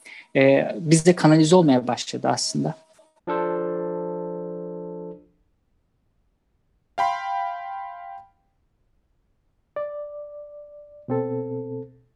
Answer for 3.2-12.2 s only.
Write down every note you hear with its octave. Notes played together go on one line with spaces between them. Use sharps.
F3 D4 A4 C5
F5 G5 B5 C6
D5
B2 C4 A4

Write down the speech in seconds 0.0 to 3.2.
e, bizde kanalize olmaya başladı aslında.